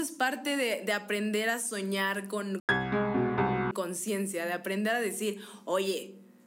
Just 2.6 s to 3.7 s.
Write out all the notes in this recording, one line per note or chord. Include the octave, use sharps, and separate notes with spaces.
C2 G#6
G#3
B2
C2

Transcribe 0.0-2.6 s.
es parte de, de aprender a soñar con